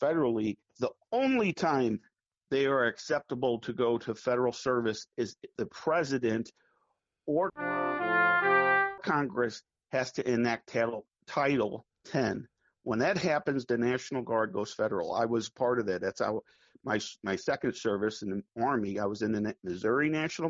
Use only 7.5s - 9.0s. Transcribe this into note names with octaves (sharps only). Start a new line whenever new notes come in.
C3 F3 D4
A2 F3 F4
C3 F3 G4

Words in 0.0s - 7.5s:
federally, the only time they are acceptable to go to federal service is the president or